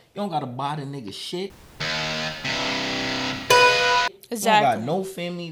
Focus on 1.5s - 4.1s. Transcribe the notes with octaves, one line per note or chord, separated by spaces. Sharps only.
D#2
G2 C3
F4 B4 D#5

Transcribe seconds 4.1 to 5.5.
You Exactly. don't got no family.